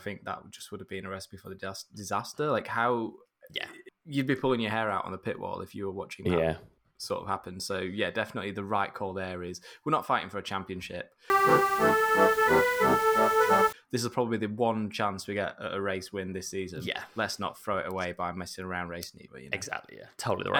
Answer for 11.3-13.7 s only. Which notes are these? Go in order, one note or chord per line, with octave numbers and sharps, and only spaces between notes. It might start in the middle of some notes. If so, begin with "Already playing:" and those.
Already playing: G4
D2 C3 E3 A3
G2 E3 A3 A4
G2 E3 A3
A4
E2 C3 G3 B4
E2 C3 G3 A4
A2 G3
B4
A2 G3 A4